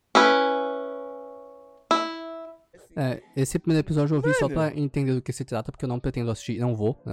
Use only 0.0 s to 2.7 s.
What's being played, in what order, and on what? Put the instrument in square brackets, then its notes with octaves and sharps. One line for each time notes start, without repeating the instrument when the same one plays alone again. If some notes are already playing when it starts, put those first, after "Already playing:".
[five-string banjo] C#4 E4 B4
E4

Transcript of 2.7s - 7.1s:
assim. É, esse primeiro episódio eu vi só Velho. pra entender do que se trata, porque eu não pretendo assistir, não vou, né?